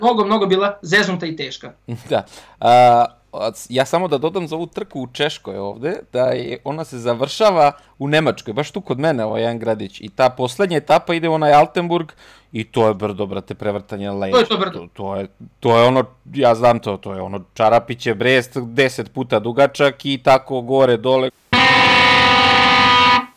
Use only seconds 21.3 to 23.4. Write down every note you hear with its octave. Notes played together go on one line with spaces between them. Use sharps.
B3 C4